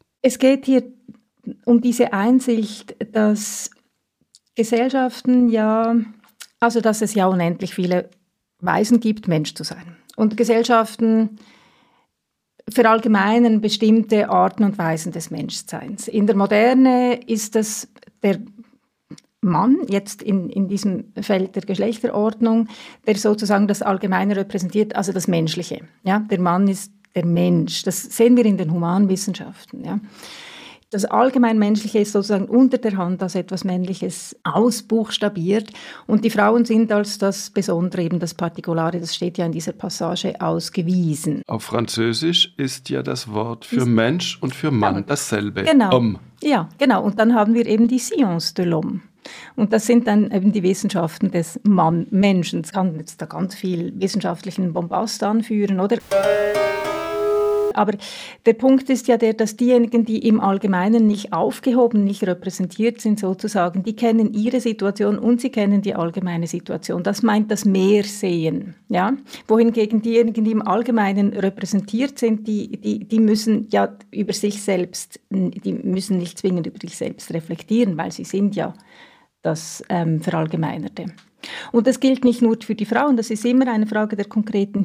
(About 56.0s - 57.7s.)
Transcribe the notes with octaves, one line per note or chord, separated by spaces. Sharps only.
G3
G#3
D#4 G4
E4 G#4